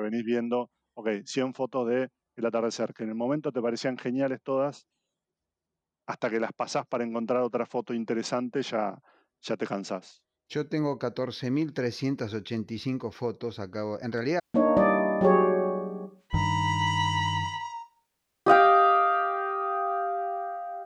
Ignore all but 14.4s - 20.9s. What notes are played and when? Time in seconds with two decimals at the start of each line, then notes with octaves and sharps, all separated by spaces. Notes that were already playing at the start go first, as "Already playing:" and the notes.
14.54 A#3 D4 D#4 C#5
14.77 G3 E4 D5 D#5
15.21 F#3 G4 G#4 C#5
16.34 G2 D#3 A#5 B5
18.46 G4 D#5 F5 G5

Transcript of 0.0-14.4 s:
venís viendo, ok, 100 fotos de el atardecer, que en el momento te parecían geniales todas, hasta que las pasás para encontrar otra foto interesante, ya, ya te cansás. Yo tengo 14.385 fotos, acabo, en realidad